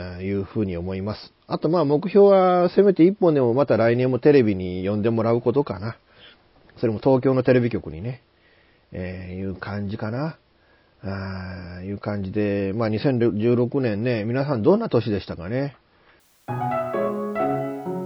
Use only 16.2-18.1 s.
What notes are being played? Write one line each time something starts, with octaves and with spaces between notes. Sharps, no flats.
B2 G#5
F#5
E5
G#3 C#5
E5
C#3 F#5
F#3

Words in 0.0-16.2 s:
いうふうに思います。あとまあ目標はせめて一本でもまた来年もテレビに呼んでもらうことかな。それも東京のテレビ局にね、えーいう感じかな。あーいう感じで、まあ2016年ね、皆さんどんな年でしたかね。